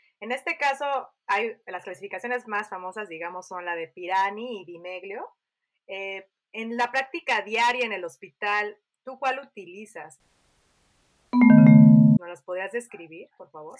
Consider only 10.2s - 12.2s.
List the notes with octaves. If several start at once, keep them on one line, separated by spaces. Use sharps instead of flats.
B3
A3
D#3
C#3
A3